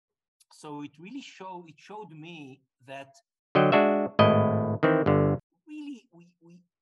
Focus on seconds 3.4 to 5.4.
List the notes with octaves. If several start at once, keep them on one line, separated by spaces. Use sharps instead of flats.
D3 F#3 D#5 G5
G#3 D4 F#4 E5
G#1 A2 E4 D#5
D#3 E3 C4
G1 D3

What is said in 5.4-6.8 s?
really we, we